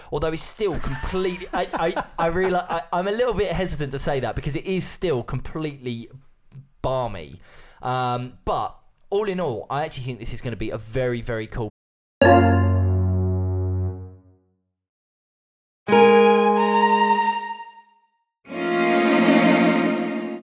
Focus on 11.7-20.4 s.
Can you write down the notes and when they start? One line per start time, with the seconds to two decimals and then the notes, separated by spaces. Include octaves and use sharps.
12.22 F#2 A#3 C#4 F4 A5
15.88 G#3 A#4 G#5
16.57 A#5
18.48 F3 A3 A#3 C#4 D#4 F4